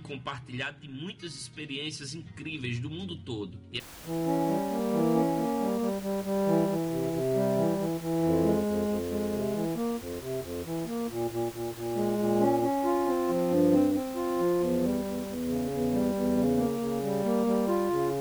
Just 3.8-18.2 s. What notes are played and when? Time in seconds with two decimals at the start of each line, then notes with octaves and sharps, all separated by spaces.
4.05 E3
4.26 C#4
4.48 G3
4.70 A#3
4.92 E3
5.15 C#4
5.37 A#3
5.59 G3
5.81 G3
6.02 G3
6.24 G3
6.46 E3
6.68 E3
6.90 C3
7.13 C3
7.35 G3
7.57 E3
7.78 E3
8.01 E3
8.23 F2
8.44 G#3
8.66 F2
8.88 F2
9.10 G#3
9.33 C3
9.54 E3
9.76 A#3
9.98 F2
10.20 C3
10.42 F2
10.64 E3
10.86 A#3
11.08 A#2
11.31 A#2
11.52 A#2
11.74 A#2
11.96 G#3
12.18 A#2
12.40 C#4
12.62 C#4
12.84 F4
13.06 C4
13.28 F3
13.50 G2
13.72 C4
13.94 C4
14.16 F4
14.39 F3
14.60 E2
14.83 G3
15.05 E2
15.26 E2
15.48 C#3
15.71 E2
15.93 G3
16.14 E2
16.36 C#3
16.57 A#3
16.80 C#3
17.02 G3
17.24 A#3
17.46 G3
17.68 F4
17.90 C#3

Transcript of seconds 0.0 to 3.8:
compartilhado de muitas experiências incríveis do mundo todo. E